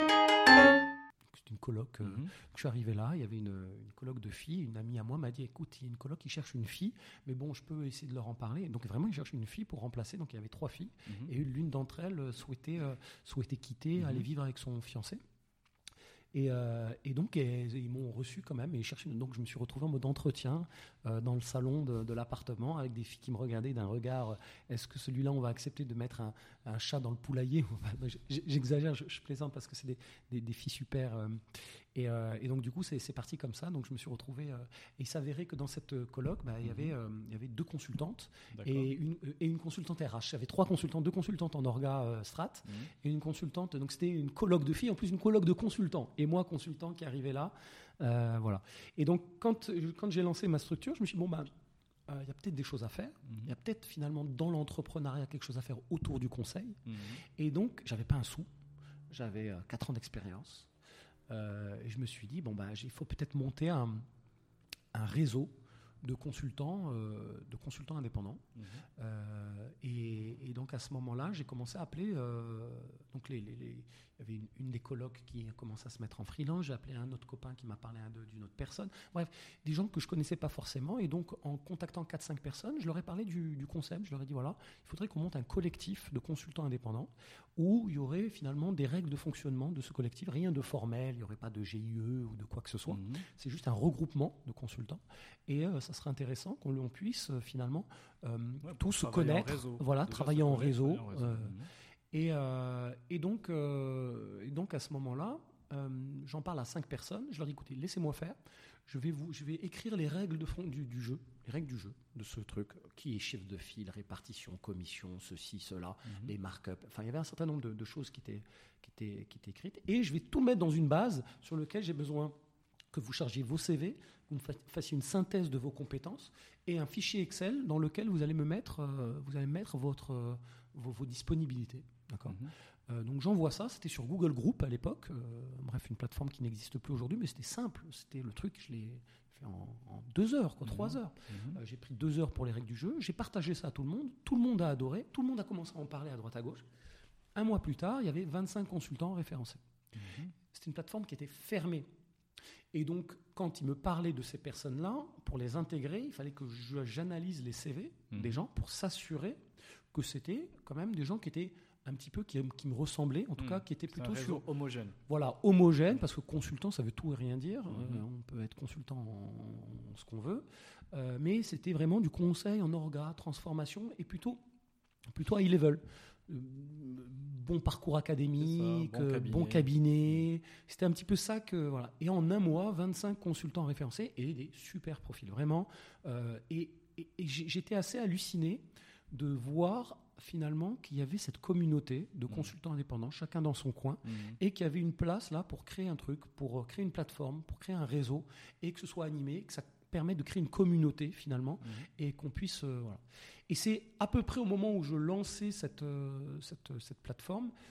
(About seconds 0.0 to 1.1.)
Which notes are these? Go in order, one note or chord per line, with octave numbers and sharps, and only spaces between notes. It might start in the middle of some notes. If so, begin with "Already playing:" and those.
Already playing: D#4 D#5
G#4
G#4
C4 A5
C#4